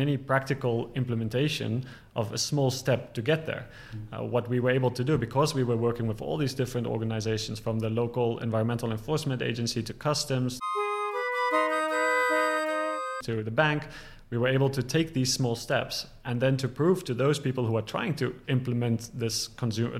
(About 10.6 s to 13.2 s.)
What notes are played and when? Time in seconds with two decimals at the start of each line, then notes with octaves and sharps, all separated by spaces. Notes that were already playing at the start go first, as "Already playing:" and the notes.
Already playing: C6 D#6
10.75 G#4
11.13 B4 B5 D6
11.32 B5 D6
11.51 D#4 C6 D#6
11.71 D#6 G6
11.90 B4 D#6 G6
12.29 D#4
12.67 C5 D#6 G6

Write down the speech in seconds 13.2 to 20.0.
to the bank we were able to take these small steps and then to prove to those people who are trying to implement this consumer